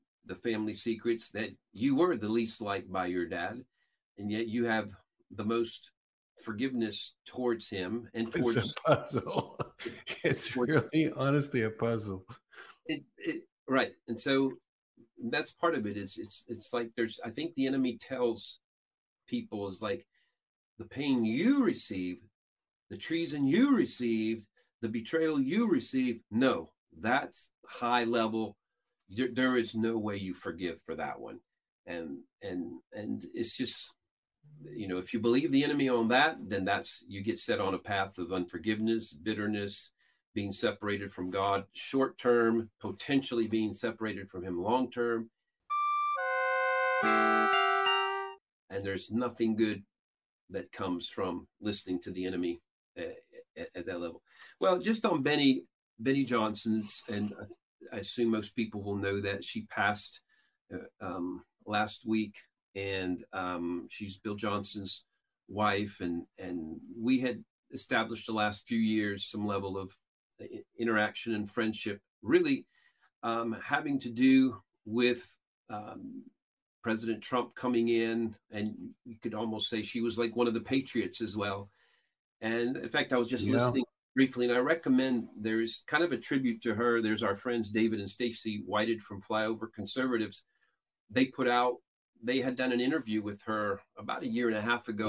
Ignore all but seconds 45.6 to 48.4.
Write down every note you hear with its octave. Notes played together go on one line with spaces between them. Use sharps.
D6
C5 F#5
A3 E4 G4 C5 E6
F5
A#5